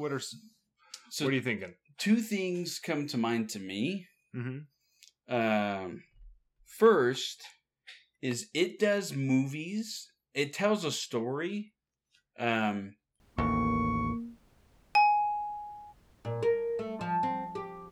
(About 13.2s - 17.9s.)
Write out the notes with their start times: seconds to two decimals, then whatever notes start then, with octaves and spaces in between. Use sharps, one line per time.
13.38 A1 D#2 A#3 C#6
14.95 G#5
16.25 A#2
16.43 A#4
16.79 A3
17.01 F3
17.23 C4
17.55 G4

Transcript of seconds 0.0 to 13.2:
What are so What are you thinking? two things come to mind to me. Mm-hmm. Um, first is it does movies. It tells a story um,